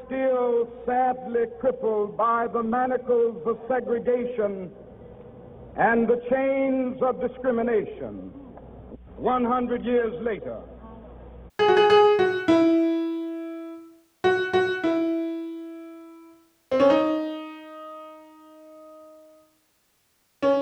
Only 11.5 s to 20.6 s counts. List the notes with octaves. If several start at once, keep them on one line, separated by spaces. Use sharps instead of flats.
G#4
F#4
G#4
G#4
F#4
E4
F#4
F#4
E4
C4
C#4
D#4
C#4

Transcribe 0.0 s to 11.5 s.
still sadly crippled by the manacles of segregation and the chains of discrimination. 100 years later,